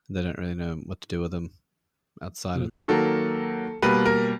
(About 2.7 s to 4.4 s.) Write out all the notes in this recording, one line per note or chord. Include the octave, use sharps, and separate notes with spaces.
D#3 F#3 A#3 A4
B2 G3 A#3 B4
A#4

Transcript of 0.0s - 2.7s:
They don't really know what to do with him outside of Mm.